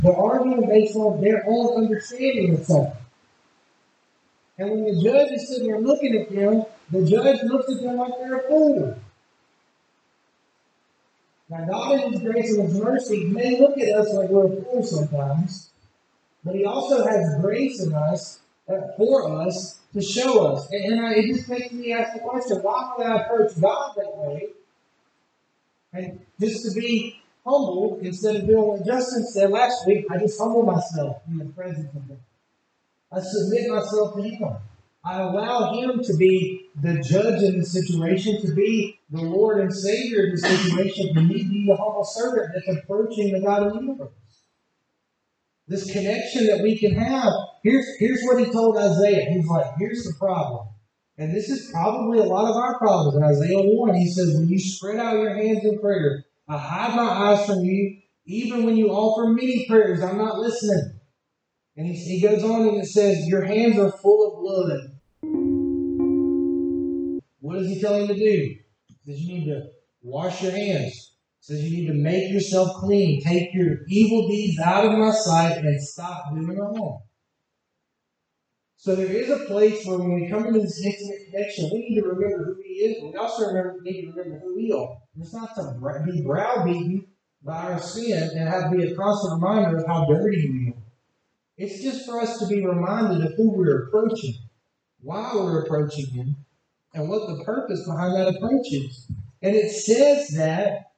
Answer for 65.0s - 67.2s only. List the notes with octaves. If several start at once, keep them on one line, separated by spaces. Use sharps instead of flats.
D#4
C#4 F4
C#4 F4